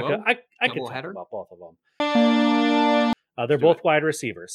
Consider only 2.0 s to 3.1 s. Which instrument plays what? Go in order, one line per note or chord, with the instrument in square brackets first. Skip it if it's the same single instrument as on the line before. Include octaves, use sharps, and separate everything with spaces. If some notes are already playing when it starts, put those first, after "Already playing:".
Already playing: [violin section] D4
[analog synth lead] A#3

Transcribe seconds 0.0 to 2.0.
I I could talk about both of them.